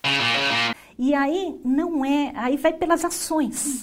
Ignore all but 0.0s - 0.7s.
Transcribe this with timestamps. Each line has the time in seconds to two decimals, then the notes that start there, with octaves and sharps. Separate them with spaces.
0.05 C#3
0.20 A#2
0.35 C#3
0.51 A#2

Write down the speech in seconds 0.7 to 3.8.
E aí não é, aí vai pelas ações.